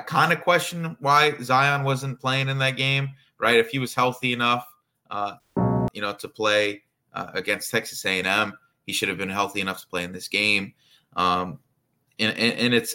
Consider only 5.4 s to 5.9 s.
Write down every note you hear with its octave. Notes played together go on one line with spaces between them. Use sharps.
C#2 B2 F#3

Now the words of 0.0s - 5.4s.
kind of question why Zion wasn't playing in that game. Right, if he was healthy enough, uh,